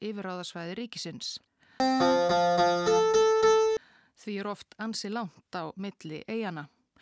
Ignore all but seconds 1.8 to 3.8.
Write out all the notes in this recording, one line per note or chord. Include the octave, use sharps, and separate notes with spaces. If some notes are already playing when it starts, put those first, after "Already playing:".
Already playing: C4
F3
F3
F3
A4
A4
A4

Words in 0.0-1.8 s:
yfiráðasvæði ríkisins.